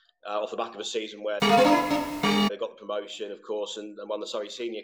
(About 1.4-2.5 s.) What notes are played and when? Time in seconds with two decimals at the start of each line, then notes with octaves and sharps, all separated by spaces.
1.42 G3
1.49 A3
1.57 B3
1.65 D4
1.73 E4
1.90 D4
2.23 G3